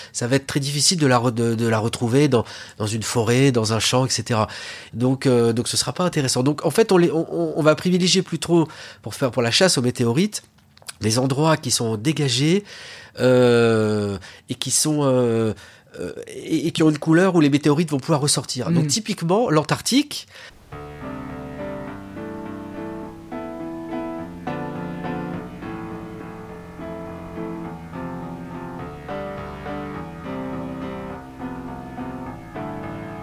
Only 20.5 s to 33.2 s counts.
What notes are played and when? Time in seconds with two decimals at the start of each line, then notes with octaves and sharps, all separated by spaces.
20.72 D2
21.01 C3 G3 D4
21.29 D2
21.58 C3 G3 D4
21.87 G2
22.16 E3 A3 D4
22.46 G2
22.74 E3 A3 D4
23.03 E3
23.31 B3 E4 A4
23.60 E3
23.89 B3 E4 A4
24.18 F2
24.47 D3 F3 B3 D4
24.75 F2
25.04 D3 F3 B3 D4
25.34 B1
25.62 A2 E3
25.91 B1
26.20 A2 E3
26.48 F1
26.78 F2 E3 A3 E4
27.07 F1
27.35 F2 E3 A3 E4
27.64 E2
27.93 C3 F3
28.22 E2
28.51 C3 F3
28.79 D2
29.08 D3 G3 D4
29.38 D2
29.66 D3 G3 D4
29.94 E2
30.24 C3 G3 C4
30.53 E2
30.82 C3 G3 C4
31.10 C2
31.39 C3 F3 B3
31.68 C2
31.97 C3 F3 B3
32.26 A1
32.54 G2 D3 A3 E4
32.83 A1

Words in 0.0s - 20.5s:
ça va être très difficile de la, retrouver dans, une forêt, dans un champ, etc. Donc euh, donc ce sera pas intéressant. Donc en fait on, va privilégier plus trop pour faire pour la chasse aux météorites des endroits qui sont dégagés euh, et qui sont euh, et, qui ont une couleur où les météorites vont pouvoir ressortir. Donc mm. typiquement l'Antarctique,